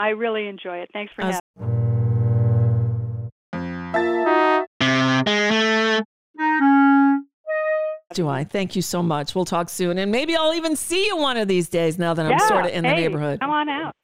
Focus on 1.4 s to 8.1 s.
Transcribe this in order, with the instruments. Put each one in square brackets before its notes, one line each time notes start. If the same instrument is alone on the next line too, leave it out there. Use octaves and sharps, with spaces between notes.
[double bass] G2 A#2
[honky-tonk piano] F2
[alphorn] A#3 [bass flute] F4 [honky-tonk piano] E5 A5 A6
[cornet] D#4 [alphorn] F#4
[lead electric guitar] C3
G#3
A3
[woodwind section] D#4
C#4
D#5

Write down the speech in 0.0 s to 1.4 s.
I really enjoy it. Thanks for As having me.